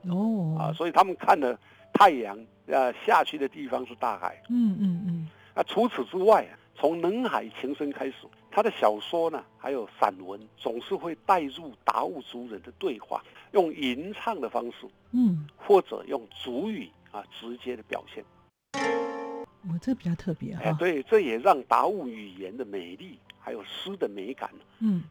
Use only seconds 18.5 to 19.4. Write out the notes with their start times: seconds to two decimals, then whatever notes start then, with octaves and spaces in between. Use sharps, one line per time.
18.74 C#4
18.77 C4
18.80 A4
18.84 A#3